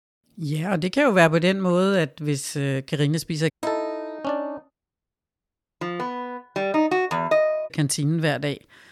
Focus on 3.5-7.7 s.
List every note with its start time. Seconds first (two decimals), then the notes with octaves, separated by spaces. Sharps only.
3.63 D#4 E4 A4
4.25 C#4 D4 D5
5.81 F3
6.00 B3
6.56 G3
6.74 D#4
6.91 F#4
7.11 E2
7.31 D#5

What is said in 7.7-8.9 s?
kantinen hver dag,